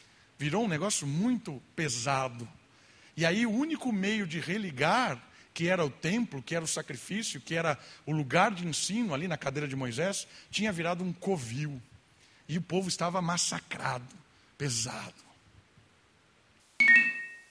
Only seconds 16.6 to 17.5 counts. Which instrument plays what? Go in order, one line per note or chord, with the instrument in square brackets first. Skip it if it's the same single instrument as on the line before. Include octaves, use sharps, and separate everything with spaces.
[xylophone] C#7
A#6
E7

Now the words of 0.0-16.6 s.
Virou um negócio muito pesado. E aí o único meio de religar, que era o templo, que era o sacrifício, que era o lugar de ensino ali na cadeira de Moisés, tinha virado um covil. E o povo estava massacrado, pesado.